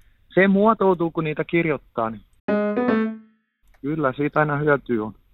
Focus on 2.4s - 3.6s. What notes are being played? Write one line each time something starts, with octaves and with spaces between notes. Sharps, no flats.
G#3
B3
A3